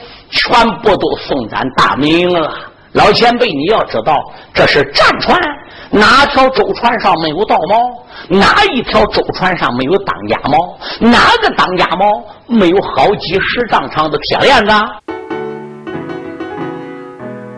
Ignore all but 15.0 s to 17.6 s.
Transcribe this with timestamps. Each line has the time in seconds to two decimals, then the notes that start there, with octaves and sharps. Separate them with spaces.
15.08 F#4 A4
15.30 D3 A3 F#4 A4
15.87 F#4
15.93 C#3 E3 B3 E4 G#4
16.09 F#4
16.24 E4
16.40 F#4
16.50 G#4
16.57 C#3 E3 B3 F#4
17.19 B2 G#3 B3